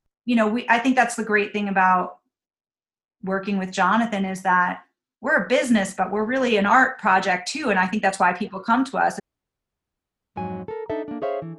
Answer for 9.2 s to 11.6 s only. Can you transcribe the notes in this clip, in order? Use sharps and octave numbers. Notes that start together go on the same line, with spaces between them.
F2 G#2 F#3 G#5
A4 A#4
D4 D#4 A4 E5
A#3 D4
G#4 C5 C#5 E5 F5
E3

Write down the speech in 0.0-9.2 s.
you know we i think that's the great thing about working with jonathan is that we're a business but we're really an art project too. And i think that's why people come to us.